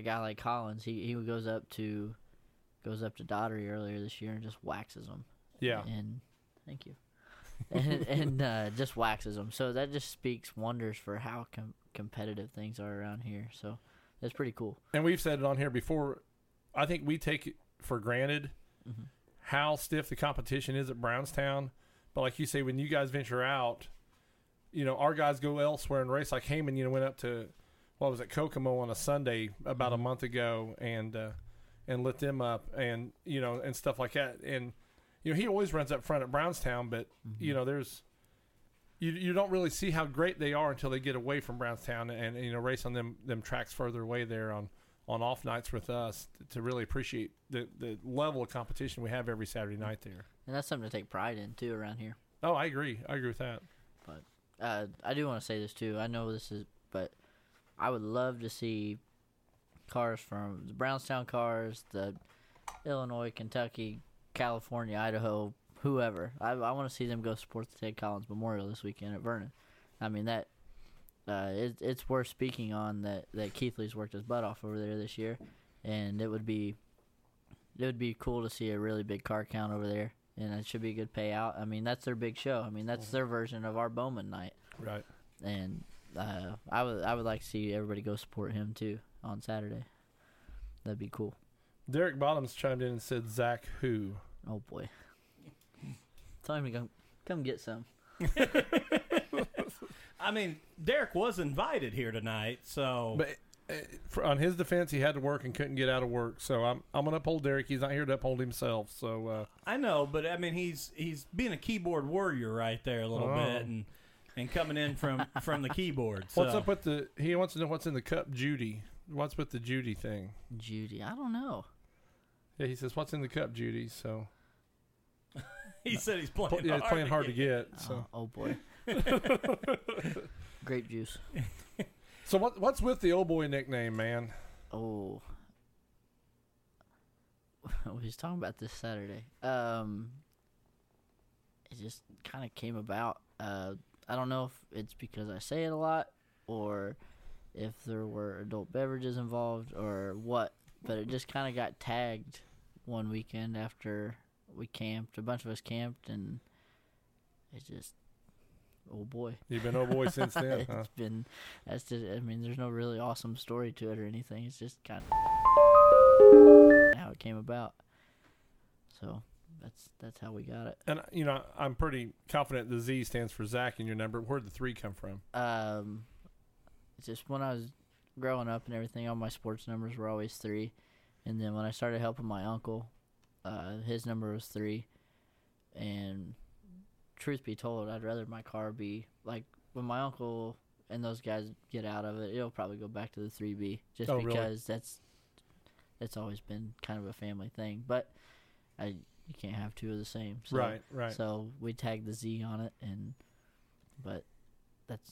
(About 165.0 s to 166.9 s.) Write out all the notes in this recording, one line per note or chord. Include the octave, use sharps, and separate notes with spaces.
A5
A5
C6
D5
D#6
C5
G#4
D4
D5
A6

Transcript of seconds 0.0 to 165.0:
guy like Collins, he he goes up to goes up to Daughtery earlier this year and just waxes them. yeah, And thank you. and and uh, just waxes them. So that just speaks wonders for how com- competitive things are around here. So that's pretty cool. and we've said it on here before. I think we take it for granted Mm-hmm. How stiff the competition is at Brownstown. But like you say, when you guys venture out, you know, our guys go elsewhere and race. Like Heyman, you know, went up to what was it, Kokomo on a Sunday about a Mm-hmm. month ago, and uh, and lit them up, and you know, and stuff like that. And you know, he always runs up front at Brownstown, but Mm-hmm. you know, there's you you don't really see how great they are until they get away from Brownstown and, you know race on them them tracks further away there on on off nights with us to really appreciate the the level of competition we have every Saturday night there. And that's something to take pride in too around here. Oh, I agree. I agree with that. But uh, I do want to say this too. I know this is, but I would love to see cars from the Brownstown cars, the Illinois, Kentucky, California, Idaho, whoever. I, I want to see them go support the Ted Collins Memorial this weekend at Vernon. I mean that. Uh, it, it's worth speaking on that that Keithley's worked his butt off over there this year, and it would be it would be cool to see a really big car count over there, and it should be a good payout. I mean, that's their big show. I mean, that's their version of our Bowman night, Right. and uh, I would I would like to see everybody go support him too on Saturday. That'd be cool. Derek Bottoms chimed in and said Zach who. Oh boy, tell him to come come get some. I mean, Derek was invited here tonight, so But uh, for, on his defense, he had to work and couldn't get out of work. So I'm I'm gonna uphold Derek. He's not here to uphold himself. So uh, I know, but I mean, he's he's being a keyboard warrior right there a little Oh. bit, and and coming in from from the keyboard. what's up with the? He wants to know what's in the cup, Judy. What's with the Judy thing? Judy, I don't know. Yeah, he says what's in the cup, Judy. So He said he's playing. yeah, it's playing hard to get. get. So Oh, oh boy, grape juice. so what what's with the old boy nickname, man? Oh, we was talking about this Saturday. Um, it just kind of came about. Uh, I don't know if it's because I say it a lot or if there were adult beverages involved or what. But it just kind of got tagged one weekend after we camped. A bunch of us camped, and it just, oh boy, You've been oh boy since then. huh? it's been. That's just. I mean, there's no really awesome story to it or anything. It's just kind